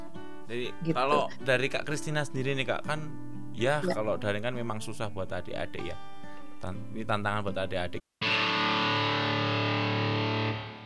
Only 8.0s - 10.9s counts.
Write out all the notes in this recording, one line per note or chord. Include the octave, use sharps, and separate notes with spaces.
A2 D3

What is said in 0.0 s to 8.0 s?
Jadi Gitu. kalau dari Kak Kristina sendiri nih Kak kan ya, Ya. kalau daring kan memang susah buat adik-adik ya. Tan- ini tantangan buat adik-adik.